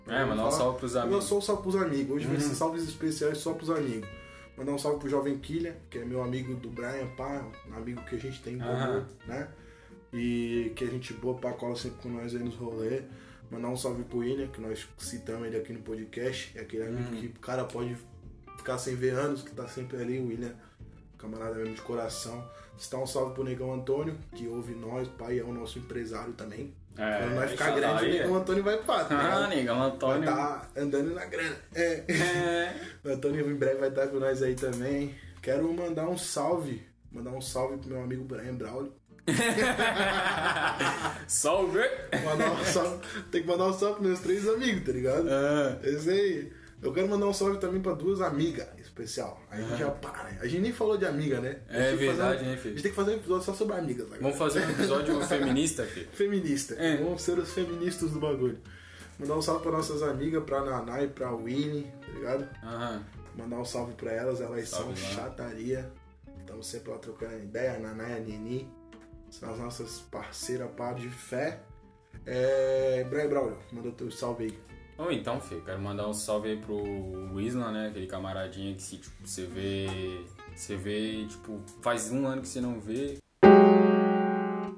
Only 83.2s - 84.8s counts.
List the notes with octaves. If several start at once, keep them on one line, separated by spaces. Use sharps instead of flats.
F#3 G#3 G4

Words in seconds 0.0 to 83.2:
É, mandar um salve pros Mandar amigos. só um salve pros amigos. Hoje Uhum. vai ser salves especiais só pros amigos. Mandar um salve pro Jovem Quilha, que é meu amigo do Brian, pá, um amigo que a gente tem em comum, né? E que a gente boa pra cola sempre com nós aí nos rolês. Mandar um salve pro William, que nós citamos ele aqui no podcast. É aquele amigo Uhum. que o cara pode ficar sem ver anos, que tá sempre ali, o William. Camarada mesmo de coração. Está um salve pro Negão Antônio, que ouve nós, pai é o nosso empresário também. É, Quando nós ficar grande, o aí, Negão é. Antônio vai pá, tá Ah, negão Vai Antônio. tá andando na grana. É. É. O Antônio em breve vai estar com nós aí também. Quero mandar um salve. Mandar um salve pro meu amigo Brian Braulio. Salve! Mandar um salve. Tem que mandar um salve pros meus três amigos, tá ligado? Ah. Esse aí. Eu quero mandar um salve também pra duas amigas especial. A gente já para, né? A gente nem falou de amiga, né? A É fazer verdade, né, A filho? gente tem que fazer um episódio só sobre amigas agora. Vamos fazer um episódio feminista, filho. Feminista. É. Vamos ser os feministas do bagulho. Mandar um salve pra nossas amigas, pra Naná e pra Winnie, tá ligado? Aham. Mandar um salve pra elas, elas Salve são lá. chataria. Estamos sempre lá trocando ideia, a Naná e a Nini. São as nossas parceiras par de fé. É. Brian Braulio, manda teu salve aí. Então, filho, quero mandar um salve aí pro Isla, né? Aquele camaradinha que se, tipo, você vê. Você vê, tipo, faz um ano que você não vê.